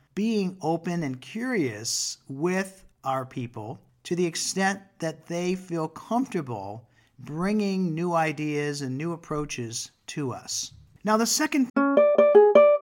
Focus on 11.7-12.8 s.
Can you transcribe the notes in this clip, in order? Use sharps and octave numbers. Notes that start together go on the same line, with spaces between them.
C#4
D5
D5
G#4
D5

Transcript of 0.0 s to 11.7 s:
being open and curious with our people to the extent that they feel comfortable bringing new ideas and new approaches to us. Now, the second